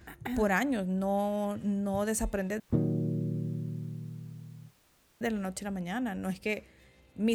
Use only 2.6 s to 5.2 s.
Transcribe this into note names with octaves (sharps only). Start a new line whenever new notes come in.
A#2 D#3 F#3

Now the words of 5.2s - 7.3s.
de la noche a la mañana. No es que mi